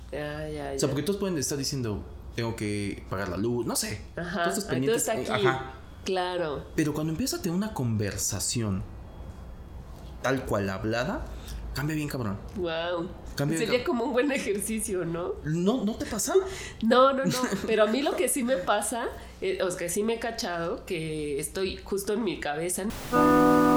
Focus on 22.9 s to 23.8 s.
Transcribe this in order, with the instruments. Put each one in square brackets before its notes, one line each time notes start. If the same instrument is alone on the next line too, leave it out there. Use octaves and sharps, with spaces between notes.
[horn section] E3 B3 D4 F#4